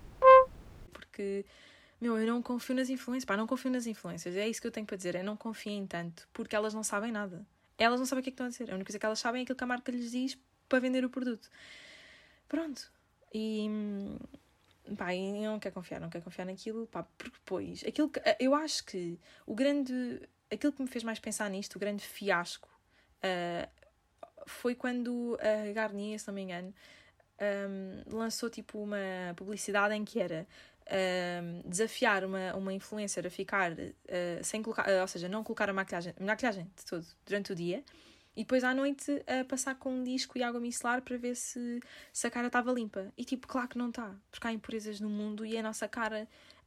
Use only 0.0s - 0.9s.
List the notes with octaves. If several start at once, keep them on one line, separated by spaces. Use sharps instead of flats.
C5